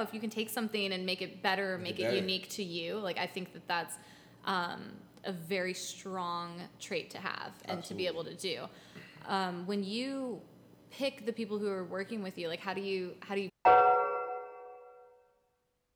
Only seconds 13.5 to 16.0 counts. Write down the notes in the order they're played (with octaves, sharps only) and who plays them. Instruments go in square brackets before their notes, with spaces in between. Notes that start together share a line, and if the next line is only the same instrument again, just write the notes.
[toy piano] G#4 B4 C#5 F#5 A#5